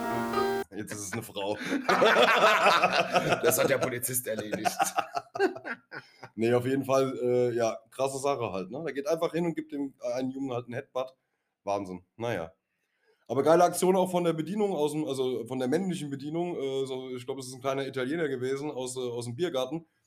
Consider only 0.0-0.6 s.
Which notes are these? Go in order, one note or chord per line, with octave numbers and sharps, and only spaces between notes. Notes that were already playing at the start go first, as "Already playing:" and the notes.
Already playing: A#3 E4 G4
A#2
G4